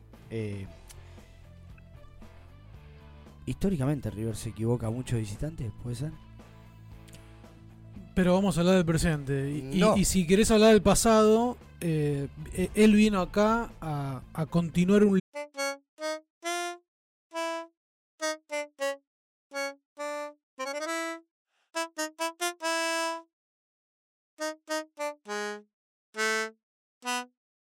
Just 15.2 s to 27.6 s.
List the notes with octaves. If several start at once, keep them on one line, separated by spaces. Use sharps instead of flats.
D4
C#4
D#4
F4
E4
D#4
D4
C#4
C#4
D4
C4
C#4
D4
D#4
E4
E4
D#4
E4
F4
E4
D#4
D#4
D4
G#3
A3
B3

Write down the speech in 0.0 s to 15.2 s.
Eh, históricamente River se equivoca mucho de visitantes, ¿puede ser? pero vamos a hablar del presente. Y, y- No. y si querés hablar del pasado, eh, eh, él vino acá a, a continuar un